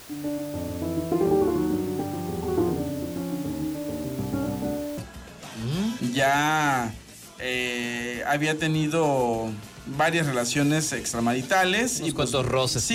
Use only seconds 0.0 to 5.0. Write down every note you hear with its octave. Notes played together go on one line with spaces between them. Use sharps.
D3
D3 D4
D3
F2
F2
E3 E4
E3
D#3 F3 F4
G3 G4
D#2
G3 G4
D#2 F#4
F4
D#3 F#3 F#4
G2
D3
G2 G3 G4
F3
E2
E2
F#4
E2 F3 F4
D#3 D#4
C#3 D4
F2
F3
F3 C#4
D3
D#2
D#3
D#3 D4
D#2
C3
C2
C2 C#4
D4
C2
D2 D4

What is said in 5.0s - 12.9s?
Mm, Ya eh, había tenido varias relaciones extramaritales. Unos cuantos roces Sí.